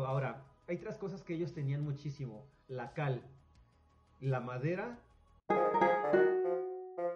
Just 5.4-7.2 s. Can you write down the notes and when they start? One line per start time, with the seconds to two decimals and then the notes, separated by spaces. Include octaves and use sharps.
5.49 D#3 G#4
5.56 F3
5.64 D#3
5.74 A#4
5.81 F3 G#4
6.03 D3
6.13 D#3 F#4
6.44 F3
6.98 F3